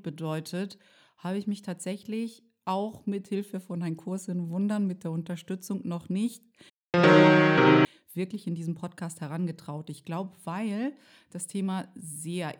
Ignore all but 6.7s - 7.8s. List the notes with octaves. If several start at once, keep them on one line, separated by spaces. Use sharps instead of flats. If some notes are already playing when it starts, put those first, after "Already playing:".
F3
D#3 F#3
C3 D#3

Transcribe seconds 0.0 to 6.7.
bedeutet, habe ich mich tatsächlich auch mit Hilfe von einem Kurs in Wundern mit der Unterstützung noch nicht